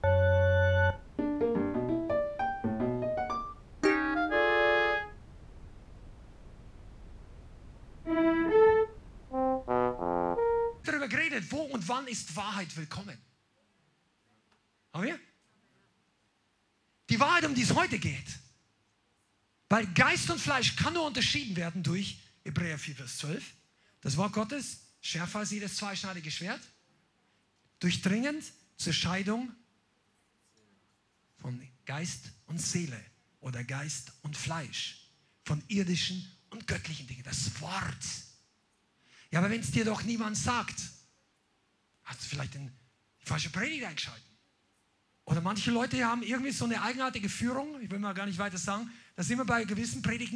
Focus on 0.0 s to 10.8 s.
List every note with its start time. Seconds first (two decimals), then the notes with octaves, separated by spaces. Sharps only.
0.04 F#2 C#5 A5 F#6
1.19 D4
1.41 A#3
1.55 G2
1.74 B2
1.89 E4
2.10 D5
2.39 G5
2.64 A2
2.80 B2
3.02 D#5
3.17 F#5
3.30 D6
3.83 C#4 D#4 G4
4.16 F5
4.31 F4 G#4 A4 D5
8.11 E4
8.50 A4
9.32 C4
9.68 B2
9.99 F2
10.36 A#4